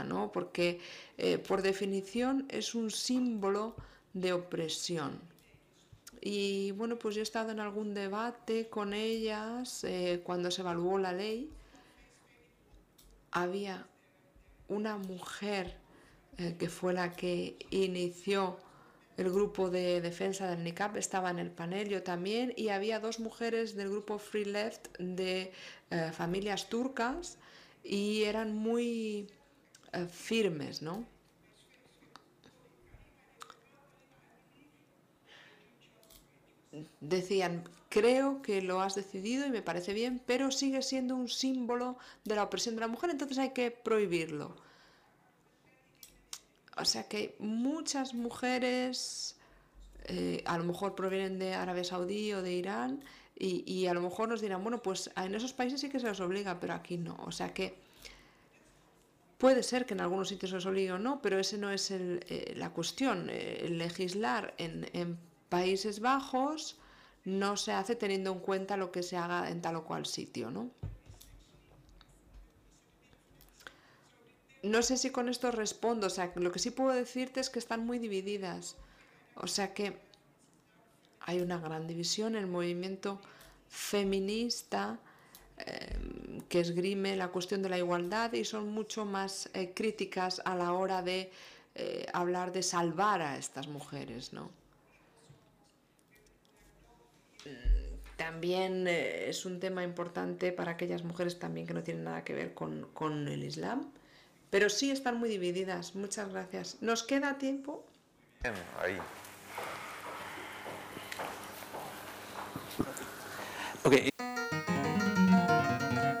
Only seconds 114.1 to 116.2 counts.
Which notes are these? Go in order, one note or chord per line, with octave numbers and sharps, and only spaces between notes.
B3
A#4
D#3 D#4
F3 G#3
C#3
D#3 B3
G#3
A#4
G#3
F#3 A#4
F#3
A#3
F3
D#3 F4
C#3
B2 D#5
C#3 A#4
B2
A#3
C#3